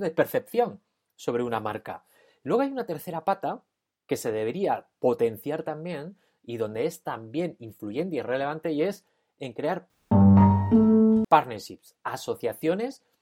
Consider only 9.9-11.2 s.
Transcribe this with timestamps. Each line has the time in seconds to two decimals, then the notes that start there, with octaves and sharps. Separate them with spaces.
10.11 G2
10.37 A#5
10.71 A3